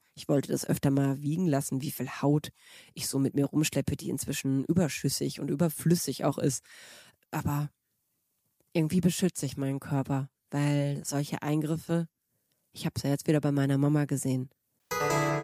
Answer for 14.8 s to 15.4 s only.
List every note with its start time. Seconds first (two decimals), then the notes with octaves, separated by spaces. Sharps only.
14.91 G#4 B4
15.01 D3
15.10 E4 G#4